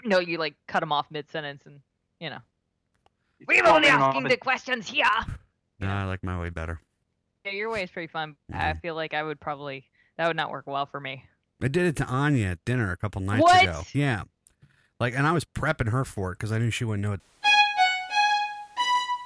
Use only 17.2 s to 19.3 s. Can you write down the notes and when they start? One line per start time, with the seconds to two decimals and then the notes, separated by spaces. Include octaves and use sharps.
17.44 G#5
17.78 F#5
18.11 G#5
18.78 B5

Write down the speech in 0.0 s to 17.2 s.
No, you like cut them off mid sentence, and you know. We're only asking the questions here. No, I like my way better. Yeah, your way is pretty fun. I feel like I would probably that would not work well for me. I did it to Anya at dinner a couple nights What? ago. Yeah. Like, and I was prepping her for it because I knew she wouldn't know what